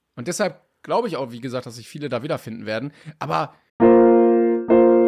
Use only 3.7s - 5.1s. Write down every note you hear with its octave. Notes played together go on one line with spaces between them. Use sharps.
A#3 F4 C5
A#3 F4 C5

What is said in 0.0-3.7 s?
und deshalb glaube ich auch, wie gesagt, dass sich viele da wiederfinden werden. Aber